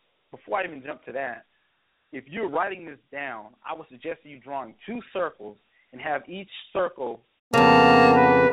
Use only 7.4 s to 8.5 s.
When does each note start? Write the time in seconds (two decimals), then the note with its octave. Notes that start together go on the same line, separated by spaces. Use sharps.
7.54 F2 C#3 A#3 B3 A5
8.15 B4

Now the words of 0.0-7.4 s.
before I even jump to that. If you're writing this down, I would suggest you drawing two circles and have each circle